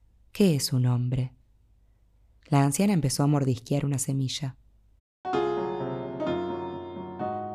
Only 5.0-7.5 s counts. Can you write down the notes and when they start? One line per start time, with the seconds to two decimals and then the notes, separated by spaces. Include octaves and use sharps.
5.25 F#4
5.33 C2 F4 G#4
5.57 F#3
5.80 C3
6.03 C3
6.20 D#4
6.27 F#2 F4
6.50 F#3
6.73 F#2
6.96 F#3
7.19 G#2 D#4 F#4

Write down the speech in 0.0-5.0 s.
¿Qué es un hombre? La anciana empezó a mordisquear una semilla.